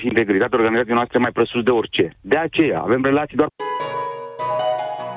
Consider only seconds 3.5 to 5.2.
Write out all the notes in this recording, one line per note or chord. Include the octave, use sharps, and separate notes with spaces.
G#4 B4
B2 F#3 B3 A#4 C#5
B2 F#3 B3 B4 D#5
G#5
D#5 F#5
F5 G#5
B2 F#3 B3